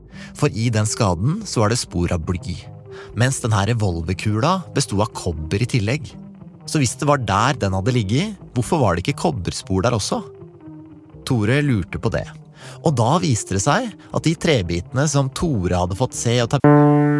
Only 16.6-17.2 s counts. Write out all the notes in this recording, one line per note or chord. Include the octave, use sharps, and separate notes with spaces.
D3